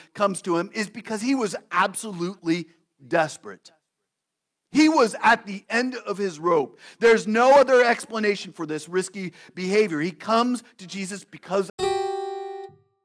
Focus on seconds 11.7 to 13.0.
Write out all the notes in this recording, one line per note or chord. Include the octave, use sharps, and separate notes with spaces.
F#4 G4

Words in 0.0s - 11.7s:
comes to him is because he was absolutely desperate. He was at the end of his rope. There's no other explanation for this risky behavior. He comes to Jesus because